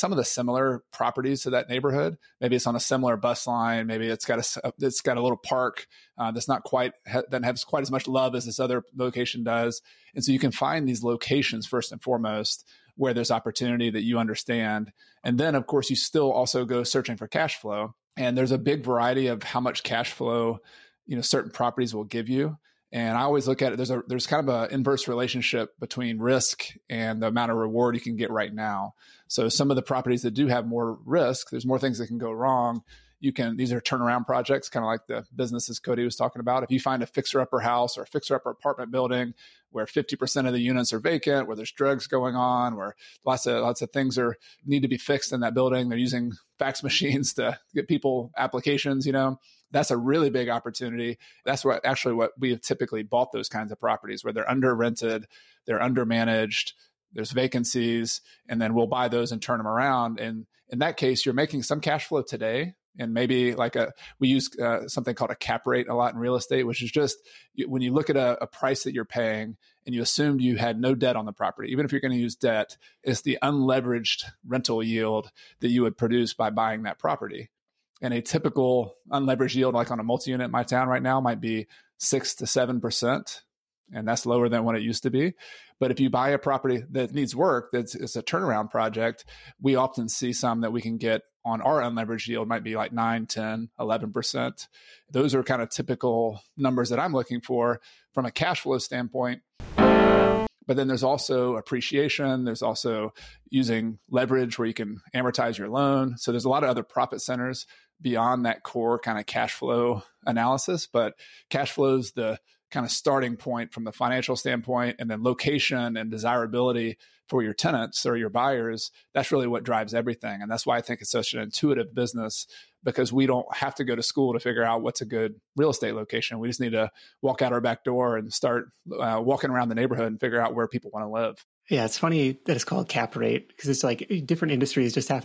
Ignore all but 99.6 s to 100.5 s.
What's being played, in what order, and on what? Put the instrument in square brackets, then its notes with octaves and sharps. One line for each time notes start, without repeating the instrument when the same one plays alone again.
[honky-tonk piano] A1 C5 [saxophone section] A2 G3 [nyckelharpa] A3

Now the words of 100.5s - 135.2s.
But then there's also appreciation. There's also using leverage where you can amortize your loan. So there's a lot of other profit centers beyond that core kind of cash flow analysis. But cash flow is the kind of starting point from the financial standpoint and then location and desirability for your tenants or your buyers. That's really what drives everything. And that's why I think it's such an intuitive business because we don't have to go to school to figure out what's a good real estate location. We just need to walk out our back door and start uh, walking around the neighborhood and figure out where people want to live. Yeah, it's funny that it's called cap rate because it's like different industries just have